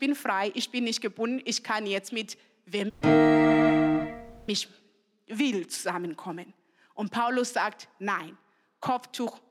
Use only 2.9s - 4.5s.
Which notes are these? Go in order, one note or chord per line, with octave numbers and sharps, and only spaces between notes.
D#3 A#3 E5